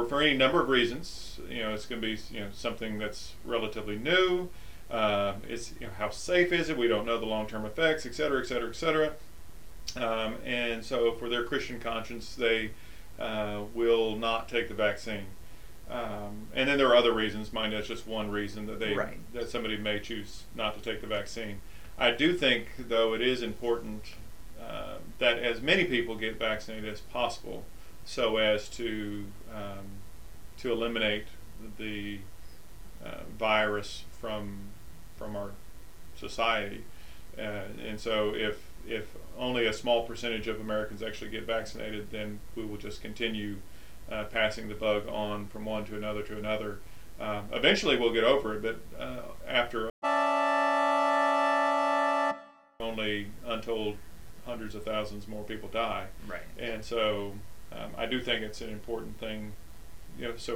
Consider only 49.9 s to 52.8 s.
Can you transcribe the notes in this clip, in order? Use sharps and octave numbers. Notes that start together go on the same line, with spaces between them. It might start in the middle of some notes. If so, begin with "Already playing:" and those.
C#4 D5 E5 A5